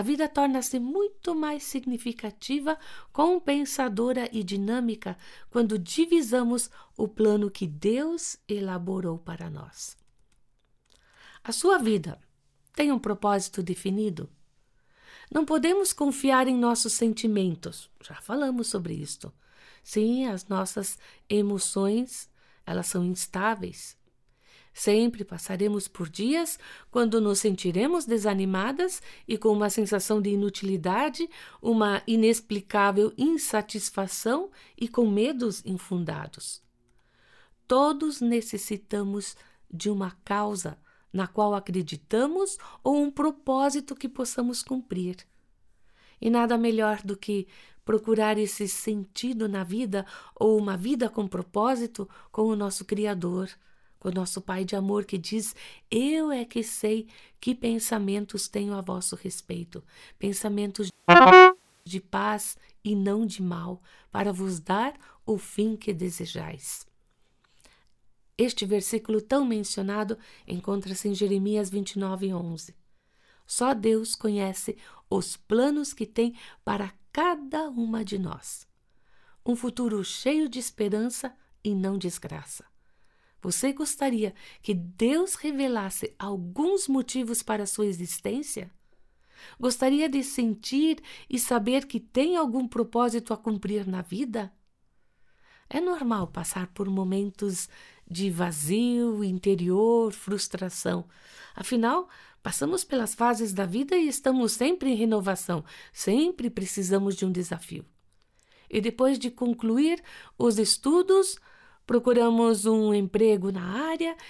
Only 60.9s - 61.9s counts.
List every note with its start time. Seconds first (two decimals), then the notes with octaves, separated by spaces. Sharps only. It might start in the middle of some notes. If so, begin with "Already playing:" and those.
61.09 F3
61.14 F4
61.20 C4
61.26 F#3
61.31 F#4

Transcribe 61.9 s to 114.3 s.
de paz e não de mal, para vos dar o fim que desejais. Este versículo tão mencionado encontra-se em Jeremias 29, 11. Só Deus conhece os planos que tem para cada uma de nós. Um futuro cheio de esperança e não desgraça. Você gostaria que Deus revelasse alguns motivos para a sua existência? Gostaria de sentir e saber que tem algum propósito a cumprir na vida? É normal passar por momentos de vazio interior, frustração. Afinal, passamos pelas fases da vida e estamos sempre em renovação, sempre precisamos de um desafio. E depois de concluir os estudos, procuramos um emprego na área